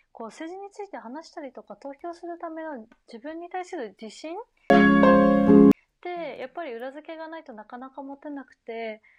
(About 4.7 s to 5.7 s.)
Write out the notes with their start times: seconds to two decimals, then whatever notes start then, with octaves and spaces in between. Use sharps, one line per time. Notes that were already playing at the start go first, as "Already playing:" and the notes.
Already playing: F3 G#3 C#4 G#4 C#5 F5
5.03 C5
5.47 F3 G#3 C#4 G#4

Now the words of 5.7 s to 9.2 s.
てやっぱり裏付けがないとなかなか持てなくて、